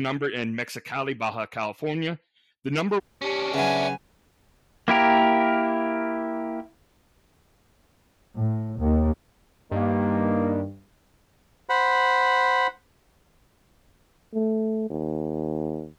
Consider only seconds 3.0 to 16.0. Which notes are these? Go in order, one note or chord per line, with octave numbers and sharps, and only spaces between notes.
C#4 D4 G4
C#3 F#3 B4 E5 G#5
A#3 E4 G4 A#4
A2
D#2
G2 D#3 A#3
C5 F#5 B5
A3
D#2